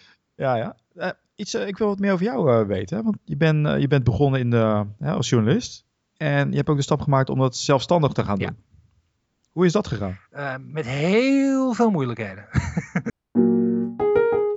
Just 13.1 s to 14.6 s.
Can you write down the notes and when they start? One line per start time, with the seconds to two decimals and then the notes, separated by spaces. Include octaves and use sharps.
13.35 A#2 F#3 A#3
14.00 G#4
14.15 A#4
14.32 G#4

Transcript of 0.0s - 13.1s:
Ja, ja. ja. iets, ik wil wat meer over jou weten. Hè? Want je, ben, je bent begonnen in de, als journalist. En je hebt ook de stap gemaakt om dat zelfstandig te gaan doen. Ja. Hoe is dat gegaan? Uh, met heel veel moeilijkheden.